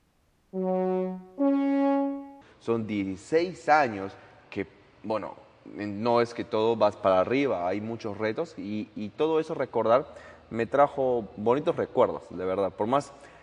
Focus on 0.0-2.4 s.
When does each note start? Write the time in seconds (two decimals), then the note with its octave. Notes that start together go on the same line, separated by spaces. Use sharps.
0.55 F#3
1.39 C#4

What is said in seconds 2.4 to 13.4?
son 16 años que, bueno, no es que todo vas para arriba, hay muchos retos y, y todo eso recordar me trajo bonitos recuerdos, de verdad. Por más